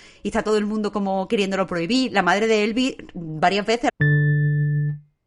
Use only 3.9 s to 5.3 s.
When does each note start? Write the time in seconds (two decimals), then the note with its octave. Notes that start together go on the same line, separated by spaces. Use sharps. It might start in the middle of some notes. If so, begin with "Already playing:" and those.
4.00 G1 D3 A6